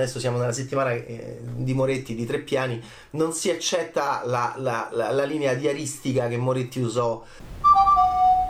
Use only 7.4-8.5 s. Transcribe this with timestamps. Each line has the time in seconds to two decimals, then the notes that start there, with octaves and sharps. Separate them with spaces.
7.64 D6
7.75 G5
7.86 D6
7.96 F#5